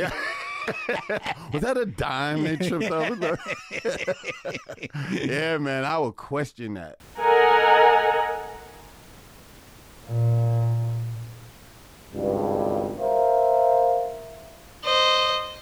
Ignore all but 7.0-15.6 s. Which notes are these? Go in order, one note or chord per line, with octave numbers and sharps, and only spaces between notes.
A4 A#4 D#5 F#5 G#5 A#5
A#2
G#1 C#2 G2
A#4 C5 E5 F5
C5 D#5